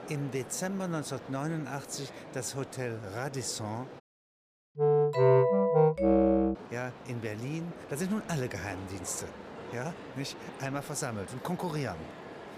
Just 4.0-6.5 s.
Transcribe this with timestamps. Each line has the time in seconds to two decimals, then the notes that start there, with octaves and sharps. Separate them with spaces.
4.77 D3
5.13 C3 B4 E5 B5
5.51 G3
5.72 D#3
5.98 C2 C#5